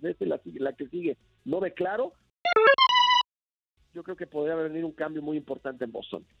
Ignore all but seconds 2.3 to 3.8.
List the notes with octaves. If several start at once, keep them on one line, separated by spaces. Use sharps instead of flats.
F5
A4
C#5
C6
B5